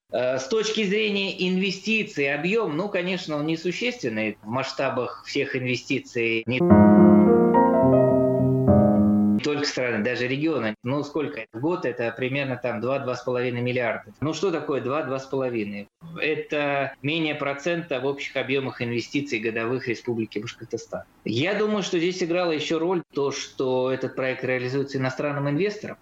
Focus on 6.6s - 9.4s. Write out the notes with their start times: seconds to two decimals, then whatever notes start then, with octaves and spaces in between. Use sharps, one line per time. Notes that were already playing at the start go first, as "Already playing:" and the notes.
Already playing: F3
6.70 G#2
6.98 F3
7.26 A#3
7.54 C4 A#5
7.74 E5
7.82 C3
7.92 D#5
8.11 C3
8.39 C3
8.67 G#2 D5
8.96 G#2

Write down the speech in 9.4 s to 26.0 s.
только страны, даже региона. Ну, сколько? В год это примерно там 2-2,5 миллиарда. Ну, что такое 2-2,5? Это менее процента в общих объемах инвестиций годовых Республики Башкортостан. Я думаю, что здесь играла еще роль то, что этот проект реализуется иностранным инвестором.